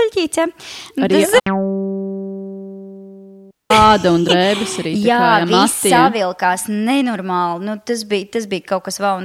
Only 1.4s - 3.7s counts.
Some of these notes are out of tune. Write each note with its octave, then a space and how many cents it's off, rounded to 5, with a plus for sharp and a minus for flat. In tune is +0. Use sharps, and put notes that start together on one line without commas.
G3 -15